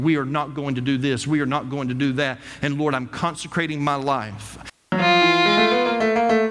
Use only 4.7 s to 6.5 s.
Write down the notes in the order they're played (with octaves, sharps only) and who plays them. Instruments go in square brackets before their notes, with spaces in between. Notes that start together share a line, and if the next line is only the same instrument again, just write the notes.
[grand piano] F#3
[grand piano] F3 [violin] F4
[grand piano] E3
G#3
A3
B3
A#3
A3
A#3
A3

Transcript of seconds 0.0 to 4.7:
We are not going to do this. We are not going to do that. And Lord, I'm consecrating my life.